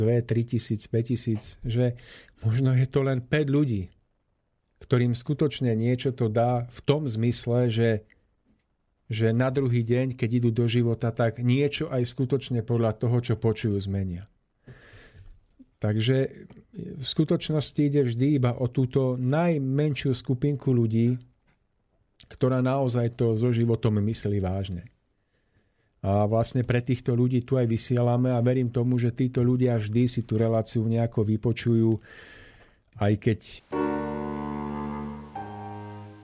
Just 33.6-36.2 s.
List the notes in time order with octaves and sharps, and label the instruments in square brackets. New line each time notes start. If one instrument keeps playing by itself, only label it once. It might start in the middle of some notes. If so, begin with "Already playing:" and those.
[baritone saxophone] D2 [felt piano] D4 F#4 A#4
[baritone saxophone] G#2 [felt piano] G5